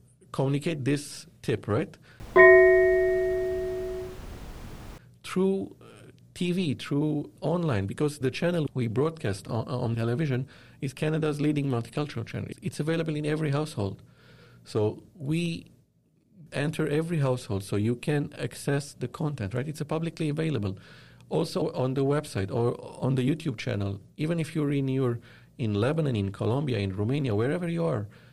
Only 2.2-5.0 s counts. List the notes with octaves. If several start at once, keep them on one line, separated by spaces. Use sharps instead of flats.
F#4 E5 A#6 C#7